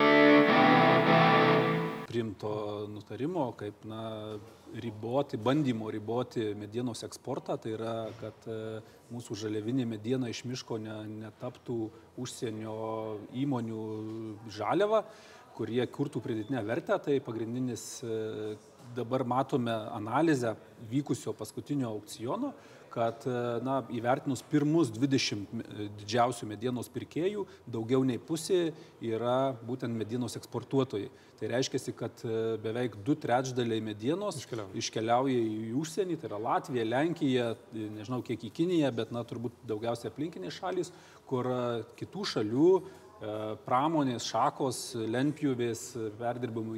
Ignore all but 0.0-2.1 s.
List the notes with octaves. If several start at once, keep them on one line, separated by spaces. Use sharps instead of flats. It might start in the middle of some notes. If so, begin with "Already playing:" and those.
Already playing: D3 A3 D4
E2 C3 E3 A3
E2 C3 E3 A3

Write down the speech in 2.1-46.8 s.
priimto nutarimo kaip na, riboti, bandymo riboti medienos eksportą, tai yra, kad e, mūsų žaliavinė mediena iš miško ne, netaptų užsienio įmonių žaliava, kurie kurtų pridėtinę vertę, tai pagrindinis e, dabar matome analizę vykusio paskutinio aukciono, kad e, na, įvertinus pirmus 20 didžiausių medienos pirkėjų, daugiau nei pusė yra būtent medienos eksportuotojai. Tai reiškia, kad e, beveik du trečdaliai medienos iškeliauja. iškeliauja į užsienį, tai yra Latvija, Lenkija, nežinau kiek į Kiniją, bet na, turbūt daugiausiai aplinkiniai šalis, kur e, kitų šalių pramonės šakos, lentpjūvės, perdirbamų